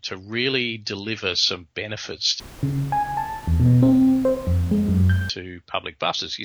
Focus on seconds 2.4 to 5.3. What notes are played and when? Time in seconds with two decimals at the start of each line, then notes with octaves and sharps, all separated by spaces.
2.63 C#3
2.92 G#5
3.17 A5
3.47 E2
3.60 B2
3.82 C4
4.25 C5
4.47 F2
4.71 G#3
4.88 F#2
5.09 G6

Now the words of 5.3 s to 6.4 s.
to public buses. You